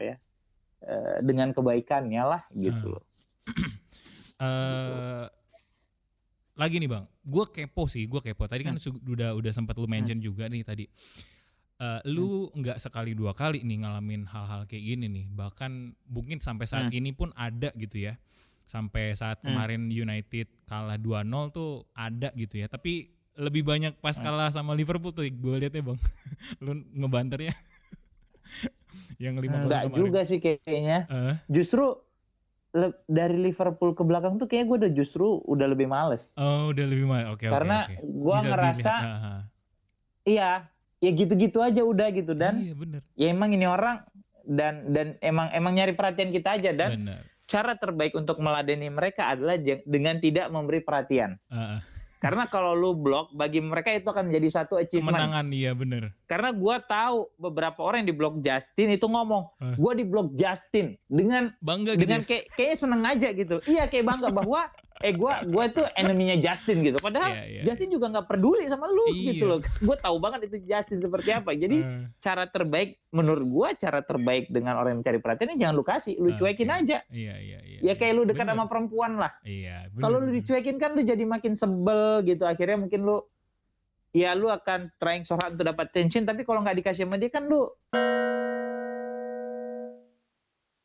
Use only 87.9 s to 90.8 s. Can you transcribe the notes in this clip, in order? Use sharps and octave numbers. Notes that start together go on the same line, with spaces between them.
A#3 B4 D#5 F#5 G6 A#6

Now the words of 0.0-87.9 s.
ya? Eh, dengan kebaikannya lah gitu. Ah. loh. eh lagi nih bang, gue kepo sih, gue kepo. Tadi kan su- udah udah sempat lu mention juga nih tadi. Eh, lu nggak sekali dua kali nih ngalamin hal-hal kayak gini nih. Bahkan mungkin sampai saat Hmm. ini pun ada gitu ya. Sampai saat Hmm. kemarin United kalah 2-0 tuh ada gitu ya. Tapi lebih banyak pas kalah sama Liverpool tuh gue liatnya bang. lu ngebanternya. Yang 5 Enggak juga sih kayaknya. Eh, Justru dari Liverpool ke belakang tuh kayaknya gue udah justru udah lebih males. oh udah lebih mahal. Oke oke. Karena oke. gua Bisa ngerasa- dilihat. Iya, ya gitu-gitu aja udah gitu dan iya bener. ya emang ini orang dan dan emang emang nyari perhatian kita aja dan Bener. cara terbaik untuk meladeni mereka adalah dengan tidak memberi perhatian. Ah, ah. Karena kalau lu blok bagi mereka itu akan menjadi satu achievement. kemenangan iya bener. Karena gua tahu beberapa orang yang di blok Justin itu ngomong, gua di blok Justin dengan Bangga gitu. dengan ya? kayak kayaknya seneng aja gitu. Iya kayak bangga bahwa eh gua gua tuh enemy-nya Justin gitu. Padahal Iya, iya. Justin juga nggak peduli sama lu Iya. gitu loh. Gua tahu banget itu Justin seperti apa. Jadi Ah, cara terbaik menurut gua cara terbaik dengan orang yang mencari perhatian ini jangan lu kasih, lu cuekin aja. iya iya iya. Ya kayak lu dekat Bener. sama perempuan lah. Iya. bener, Kalau lu bener. dicuekin kan lu jadi makin sebel gitu. Akhirnya mungkin lu ya lu akan trying so hard untuk dapat attention tapi kalau nggak dikasih sama dia kan lu